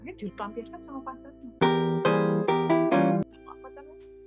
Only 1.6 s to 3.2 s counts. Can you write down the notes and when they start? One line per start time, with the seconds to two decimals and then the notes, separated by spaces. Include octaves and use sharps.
1.61 E2 G4 A#4
2.05 E3 G3 A#3 G#4 C5
2.48 E2 G4 A#4
2.70 E4 G4
2.92 E3 G3 A#3 C#4 F4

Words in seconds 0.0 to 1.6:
Akhirnya dilampiaskan sama pacarnya.